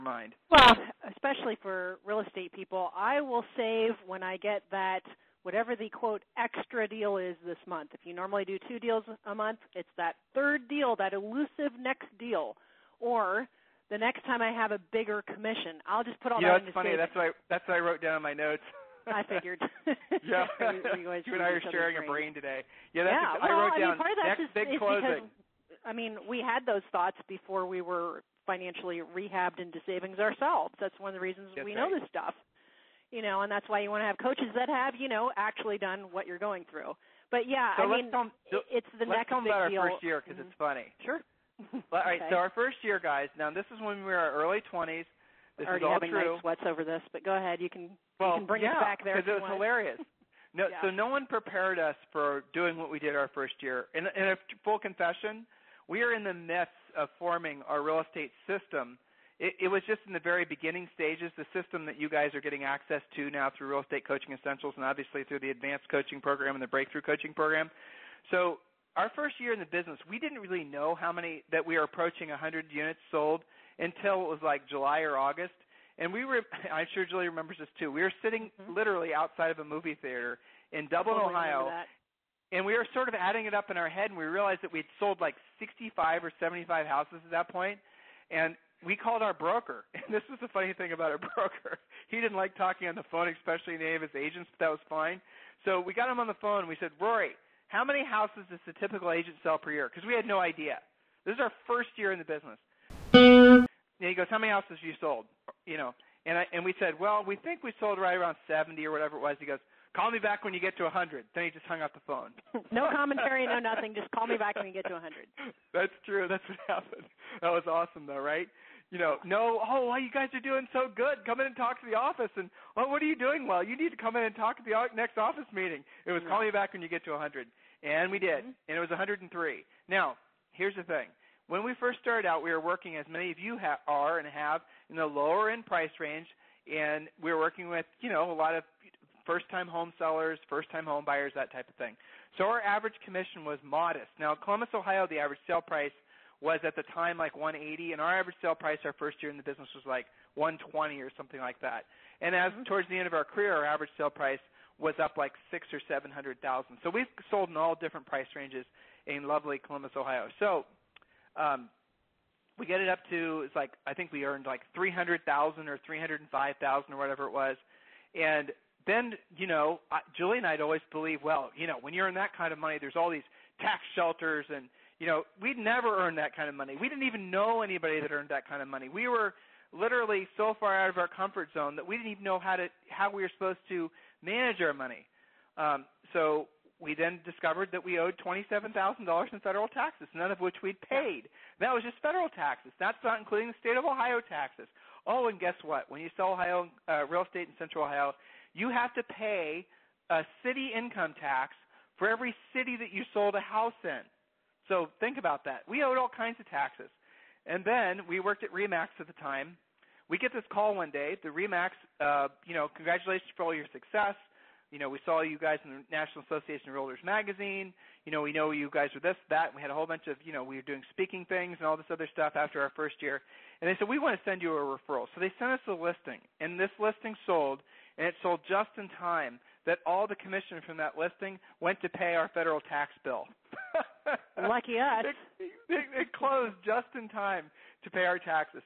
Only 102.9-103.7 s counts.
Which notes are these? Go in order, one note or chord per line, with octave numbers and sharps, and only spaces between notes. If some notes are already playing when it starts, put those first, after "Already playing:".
B3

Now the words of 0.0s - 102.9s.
mind? Well, especially for real estate people, I will save when I get that whatever the quote extra deal is this month. If you normally do two deals a month, it's that third deal, that elusive next deal or the next time I have a bigger commission, I'll just put all you that know, into funny. That's what I, that's what I wrote down in my notes. I figured. yeah, you, you and I are sharing a brain today. Yeah, that's yeah. A, well, I wrote I down mean, part of that's next is, big is closing. Because, I mean, we had those thoughts before we were financially rehabbed into savings ourselves. That's one of the reasons that's we right. know this stuff. You know, and that's why you want to have coaches that have, you know, actually done what you're going through. But yeah, so I let's mean, come, it's the let's next big about deal. our first year because mm-hmm. it's funny. Sure. All right, okay. so our first year, guys. Now this is when we were our early twenties. This Already is all having true. night sweats over this, but go ahead. You can well, you can bring yeah, us back there because it was hilarious. No, yeah. so no one prepared us for doing what we did our first year. In, in a full confession, we are in the midst of forming our real estate system. It, it was just in the very beginning stages. The system that you guys are getting access to now through Real Estate Coaching Essentials, and obviously through the Advanced Coaching Program and the Breakthrough Coaching Program. So our first year in the business, we didn't really know how many that we were approaching 100 units sold until it was like July or August. And we were, I'm sure Julie remembers this too. We were sitting mm-hmm. literally outside of a movie theater in Dublin, totally Ohio, and we were sort of adding it up in our head, and we realized that we'd sold like 65 or 75 houses at that point. and we called our broker. And this was the funny thing about our broker. He didn't like talking on the phone, especially in any of his agents, but that was fine. So we got him on the phone, and we said, Rory, how many houses does the typical agent sell per year? Because we had no idea. This is our first year in the business.